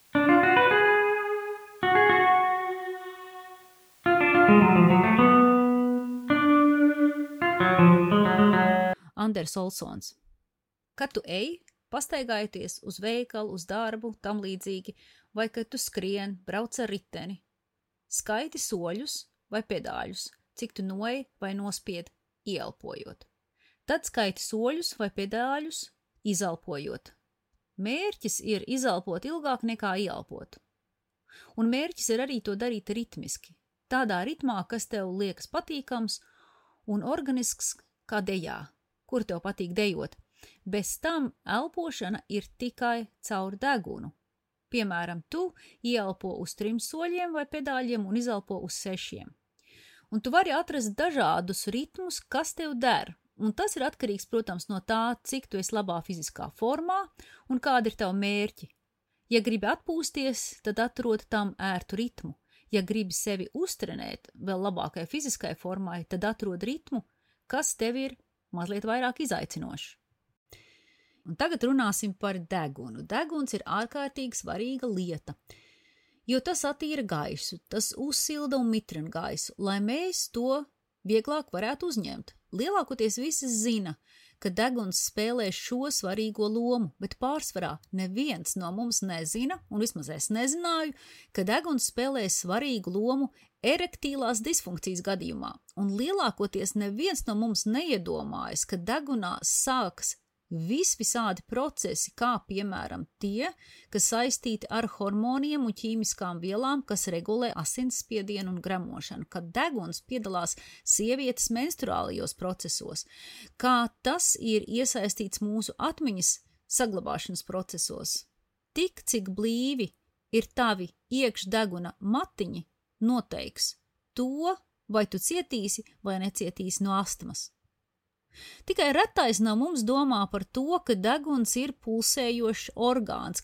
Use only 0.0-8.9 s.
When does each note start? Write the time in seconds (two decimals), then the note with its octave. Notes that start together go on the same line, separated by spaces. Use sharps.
0.15 D4
0.29 F4
0.43 F#4
0.57 B4
0.71 G#4
1.83 F#4
1.95 G#4
2.10 F#4
4.06 F4
4.21 D4
4.35 F4
4.48 G#3
4.62 F#3
4.76 F3
4.90 F#3
5.04 A3
5.19 B3
6.30 D4
7.42 F4
7.60 F#3
7.79 F3
8.11 G#3
8.25 F#3
8.39 G#3
8.53 F#3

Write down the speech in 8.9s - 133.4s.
Anders Olsons. Kad tu ej, pastaigājoties uz veikalu, uz darbu, tam līdzīgi, vai kad tu skrien, brauc ar riteni, Skaiti soļus vai pedāļus, cik tu noej vai nospied, ielpojot. Tad skaiti soļus vai pedāļus, izelpojot. Mērķis ir izelpot ilgāk nekā ielpot. Un mērķis ir arī to darīt ritmiski, tādā ritmā, kas tev liekas patīkams un organisks kā dejā, kur tev patīk dejot. Bez tam elpošana ir tikai caur degunu, Piemēram, tu ieelpo uz trim soļiem vai pedāļiem un izelpo uz sešiem. Un tu vari atrast dažādus ritmus, kas tev der, un tas ir atkarīgs, protams, no tā, cik tu esi labā fiziskā formā un kādi ir tavi mērķi. Ja gribi atpūsties, tad atrod tam ērtu ritmu. Ja gribi sevi uztrenēt vēl labākai fiziskai formai, tad atrod ritmu, kas tev ir mazliet vairāk izaicinošs. Un tagad runāsim par degunu. Deguns ir ārkārtīgi svarīga lieta, jo tas attīra gaisu, tas uzsilda un mitrina gaisu, lai mēs to vieglāk varētu uzņemt. Lielākoties visi zina, ka deguns spēlē šo svarīgo lomu, bet pārsvarā neviens no mums nezina, un vismaz es nezināju, ka deguns spēlē svarīgu lomu erektīlās disfunkcijas gadījumā, un lielākoties neviens no mums neiedomājas, ka degunā sākas visvisādi procesi, kā piemēram tie, kas saistīti ar hormoniem un ķīmiskām vielām, kas regulē asinsspiedienu un gremošanu, kad deguns piedalās sievietes menstruālajos procesos, kā tas ir iesaistīts mūsu atmiņas saglabāšanas procesos. Tik cik blīvi ir tavi iekšdeguna matiņi, noteiks to, vai tu cietīsi vai necietīsi no astmas. Tikai retais no mums domā par to, ka deguns ir pulsējošs orgāns,